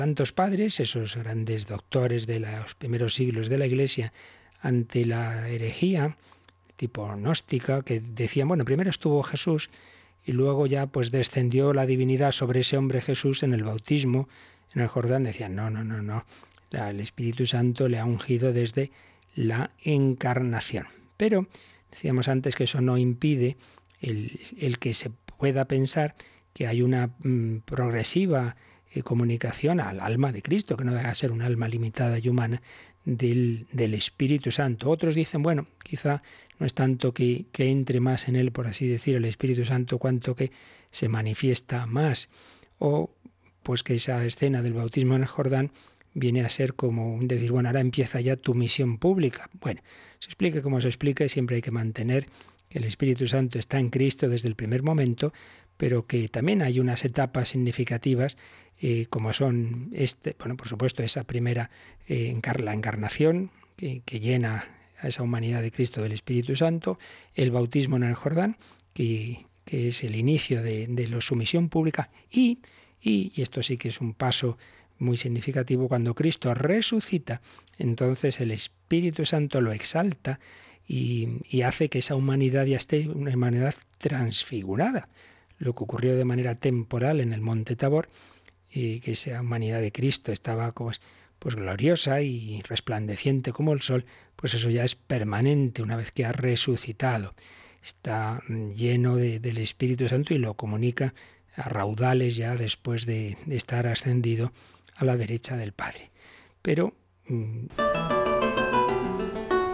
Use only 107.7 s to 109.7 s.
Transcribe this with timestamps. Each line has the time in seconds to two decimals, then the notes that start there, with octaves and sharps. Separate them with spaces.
107.79 A3 D5
107.94 E3 E5
108.10 B2 D5
108.25 A3 D5
108.41 A3 C5
108.57 B2 C5
108.73 B2 B4
108.88 B2 G4
109.04 F#2
109.19 A3
109.35 A3
109.51 F#4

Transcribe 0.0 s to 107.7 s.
santos padres, esos grandes doctores de los primeros siglos de la Iglesia, ante la herejía tipo gnóstica, que decían, bueno, primero estuvo Jesús y luego ya pues descendió la divinidad sobre ese hombre Jesús en el bautismo, en el Jordán, decían, no, no, no, no, el Espíritu Santo le ha ungido desde la encarnación. Pero Decíamos antes que eso no impide el, que se pueda pensar que hay una mm, progresiva eh, comunicación al alma de Cristo, que no deja de ser un alma limitada y humana del, Espíritu Santo. Otros dicen, bueno, quizá no es tanto que, que, entre más en él, por así decir, el Espíritu Santo, cuanto que se manifiesta más. O pues que esa escena del bautismo en el Jordán viene a ser como un decir, bueno, ahora empieza ya tu misión pública. Bueno, se explique como se explique, siempre hay que mantener que el Espíritu Santo está en Cristo desde el primer momento, pero que también hay unas etapas significativas, eh, como son, este, bueno, por supuesto, esa primera, eh, la encarnación, que, llena a esa humanidad de Cristo del Espíritu Santo, el bautismo en el Jordán, que, que es el inicio de, de la sumisión pública, y, y, y esto sí que es un paso muy significativo, cuando Cristo resucita, entonces el Espíritu Santo lo exalta y, hace que esa humanidad ya esté una humanidad transfigurada. Lo que ocurrió de manera temporal en el Monte Tabor, y que esa humanidad de Cristo estaba pues, pues gloriosa y resplandeciente como el sol, pues eso ya es permanente una vez que ha resucitado. Está lleno del Espíritu Santo y lo comunica a raudales ya después de estar ascendido a la derecha del Padre. Pero mm,